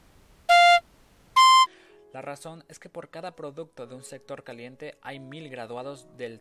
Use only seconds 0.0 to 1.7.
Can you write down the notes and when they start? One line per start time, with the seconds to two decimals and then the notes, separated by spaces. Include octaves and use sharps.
0.49 F5
1.36 C6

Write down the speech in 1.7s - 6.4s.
La razón es que por cada producto de un sector caliente hay mil graduados del